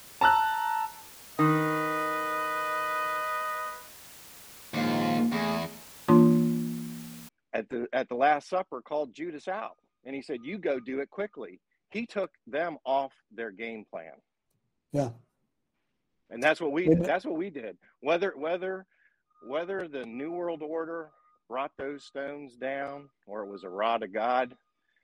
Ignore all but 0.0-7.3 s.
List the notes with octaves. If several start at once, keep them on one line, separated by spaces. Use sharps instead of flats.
A5 A#5 E6 F#6
D#3 B4 D#5
A#1 D#2 G#2 F4
E2 A3 G#4
E3 A#3 D4 F4 C6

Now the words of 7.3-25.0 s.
at the at the last supper called Judas out and he said, "You go do it quickly." He took them off their game plan. yeah, And that's what we that's what we did. Whether whether whether the New World Order brought those stones down or it was a rod of God,